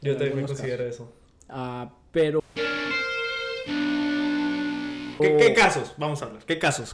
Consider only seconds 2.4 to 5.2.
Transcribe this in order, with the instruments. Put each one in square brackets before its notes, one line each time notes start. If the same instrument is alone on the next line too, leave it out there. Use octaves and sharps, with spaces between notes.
[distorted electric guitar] C#4 D4 [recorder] A#4
[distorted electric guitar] C5
[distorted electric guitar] B1 [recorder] D4